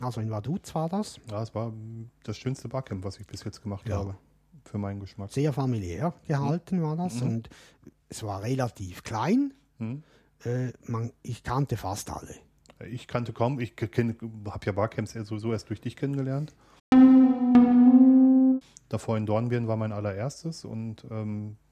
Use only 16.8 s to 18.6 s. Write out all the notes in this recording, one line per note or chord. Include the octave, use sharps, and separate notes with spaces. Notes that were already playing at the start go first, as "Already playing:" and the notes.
C4
B3
B3
C4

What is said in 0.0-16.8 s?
Also in Vaduz war das. Ja, es war das schönste Barcamp, was ich bis jetzt gemacht Ja. habe. Für meinen Geschmack. Sehr familiär gehalten war das. Und es war relativ klein. Mhm. Äh, man, ich kannte fast alle. Ich kannte kaum, ich habe ja Barcamps sowieso erst durch dich kennengelernt.